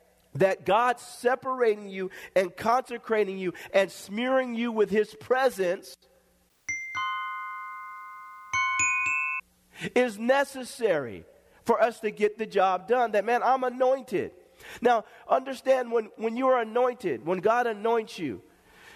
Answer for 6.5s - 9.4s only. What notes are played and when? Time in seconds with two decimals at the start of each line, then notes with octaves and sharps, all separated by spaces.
6.69 C7
6.95 C6 D#6 F#6 C7
8.53 C6 F#6 C#7
8.79 D#7
9.06 E7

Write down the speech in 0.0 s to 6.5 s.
that God separating you and consecrating you and smearing you with his presence